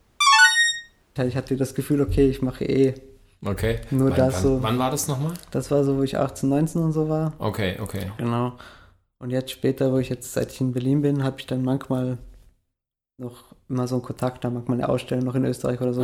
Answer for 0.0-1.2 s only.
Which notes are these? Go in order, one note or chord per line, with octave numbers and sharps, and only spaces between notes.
D6
C#6
A5
F#6
A#6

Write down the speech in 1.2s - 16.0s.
Halt Ich hatte das Gefühl, okay, ich mache eh. Okay. Nur wann, das wann, so. Wann war das nochmal? Das war so, wo ich 18, 19 und so war. Okay, okay. Genau. Und jetzt später, wo ich jetzt, seit ich in Berlin bin, habe ich dann manchmal noch immer so einen Kontakt, da manchmal eine Ausstellung noch in Österreich oder so Ah,